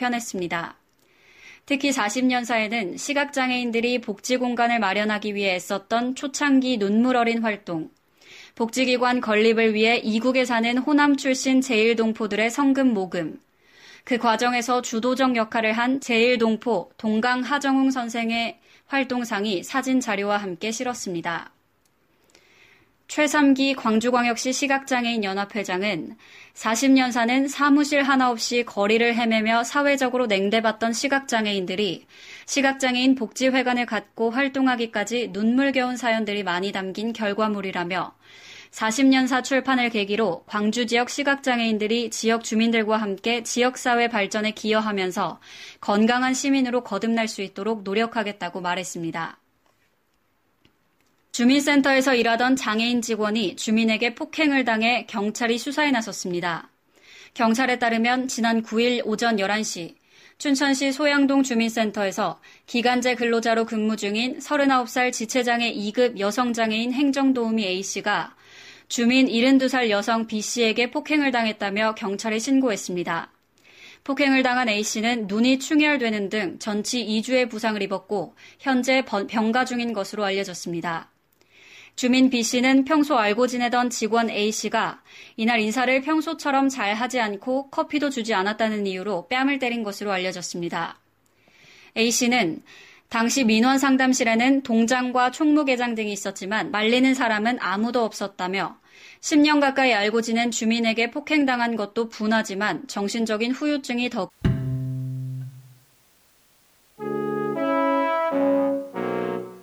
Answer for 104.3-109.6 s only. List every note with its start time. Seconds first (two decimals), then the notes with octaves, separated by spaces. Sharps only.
104.45 C3
107.00 D2 G#4
107.56 C#4 E4
108.31 B2 F#3 G#3 C#4
108.94 B1 F#3 A#3 C4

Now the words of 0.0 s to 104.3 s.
펴냈습니다. 특히 40년사에는 시각장애인들이 복지 공간을 마련하기 위해 애썼던 초창기 눈물 어린 활동, 복지기관 건립을 위해 이국에 사는 호남 출신 제일동포들의 성금 모금, 그 과정에서 주도적 역할을 한 제1동포 동강 하정웅 선생의 활동상이 사진 자료와 함께 실었습니다. 최삼기 광주광역시 시각장애인 연합회장은 40년 사는 사무실 하나 없이 거리를 헤매며 사회적으로 냉대받던 시각장애인들이 시각장애인 복지회관을 갖고 활동하기까지 눈물겨운 사연들이 많이 담긴 결과물이라며 40년사 출판을 계기로 광주 지역 시각장애인들이 지역 주민들과 함께 지역사회 발전에 기여하면서 건강한 시민으로 거듭날 수 있도록 노력하겠다고 말했습니다. 주민센터에서 일하던 장애인 직원이 주민에게 폭행을 당해 경찰이 수사에 나섰습니다. 경찰에 따르면 지난 9일 오전 11시 춘천시 소양동 주민센터에서 기간제 근로자로 근무 중인 39살 지체장애 2급 여성장애인 행정도우미 A씨가 주민 72살 여성 B씨에게 폭행을 당했다며 경찰에 신고했습니다. 폭행을 당한 A씨는 눈이 충혈되는 등 전치 2주의 부상을 입었고 현재 병가 중인 것으로 알려졌습니다. 주민 B씨는 평소 알고 지내던 직원 A씨가 이날 인사를 평소처럼 잘 하지 않고 커피도 주지 않았다는 이유로 뺨을 때린 것으로 알려졌습니다. A씨는 당시 민원 상담실에는 동장과 총무계장 등이 있었지만 말리는 사람은 아무도 없었다며 10년 가까이 알고 지낸 주민에게 폭행당한 것도 분하지만 정신적인 후유증이 더